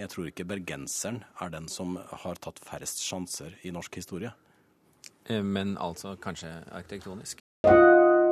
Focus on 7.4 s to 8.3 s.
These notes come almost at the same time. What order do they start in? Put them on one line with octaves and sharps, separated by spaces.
D#5 F#5 F4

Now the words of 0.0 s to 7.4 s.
Jeg tror ikke bergenseren er den som har tatt færrest sjanser i norsk historie. Eh, men altså kanskje arkitektonisk.